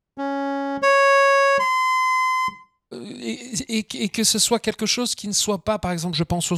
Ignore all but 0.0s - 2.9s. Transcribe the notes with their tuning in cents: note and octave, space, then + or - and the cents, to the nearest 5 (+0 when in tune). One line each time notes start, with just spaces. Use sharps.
C#4 +0
C#5 -5
C6 -30